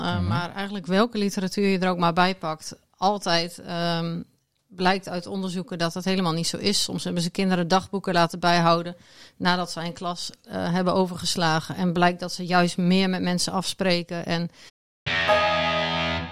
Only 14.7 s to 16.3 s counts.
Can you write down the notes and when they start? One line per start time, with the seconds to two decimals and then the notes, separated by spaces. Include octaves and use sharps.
15.07 E2
15.28 D#5 G#5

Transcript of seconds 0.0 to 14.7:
Eh, Maar eigenlijk welke literatuur je er ook maar bij pakt, altijd ehm, blijkt uit onderzoeken dat dat helemaal niet zo is. Soms hebben ze kinderen dagboeken laten bijhouden nadat zij een klas eh, hebben overgeslagen. En blijkt dat ze juist meer met mensen afspreken en